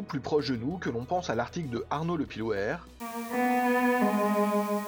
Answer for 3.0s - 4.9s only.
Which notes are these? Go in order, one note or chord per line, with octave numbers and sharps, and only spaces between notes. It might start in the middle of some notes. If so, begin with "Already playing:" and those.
Already playing: A#3
B3
G#3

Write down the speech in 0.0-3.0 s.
plus proche de nous, que l'on pense à l'article de Arnaud Le Pilouer,